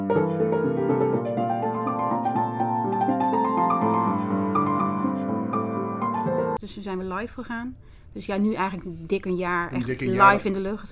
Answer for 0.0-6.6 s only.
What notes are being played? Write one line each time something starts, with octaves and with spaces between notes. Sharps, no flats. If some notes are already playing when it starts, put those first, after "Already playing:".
Already playing: G2
A#4
E3 A4
A3
A#4
C3
G4
C3 A4
A4
A#2 A#4
D5
A#2 F5
G5
A3 A5
C6
C4 D6
C6
A#2 A#5
G5
A#2 A5
A#2 G5
G3
A5
G5
C4 F5
A5
A3 A#5
C6
F3 C6
D6
A2 C6
C6
G2
G2
D3 D6
C6
G2 D6
C4
A2
A2 D6
G3
A#3 C6
A5
E2 C5
A#4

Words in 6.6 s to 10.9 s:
Dus toen zijn we live gegaan. Dus ja, nu eigenlijk dik een jaar Een echt een live jaar in de lucht.